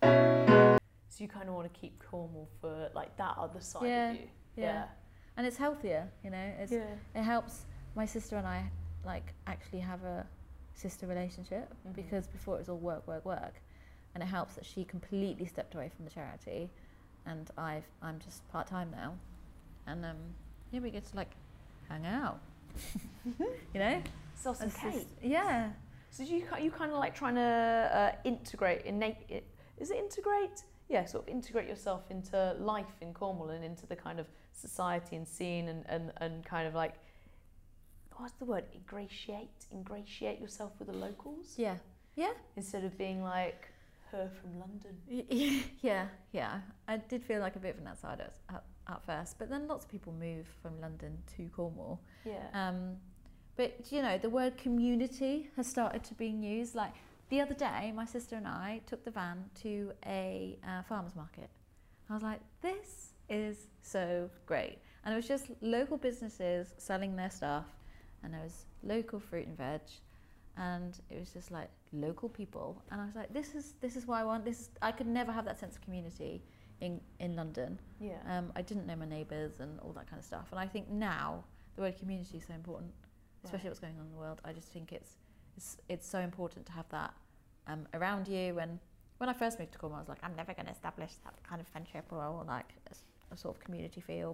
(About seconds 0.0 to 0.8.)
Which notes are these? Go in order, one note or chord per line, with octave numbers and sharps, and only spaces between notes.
B2 C#4 E4
B2 G#3 B3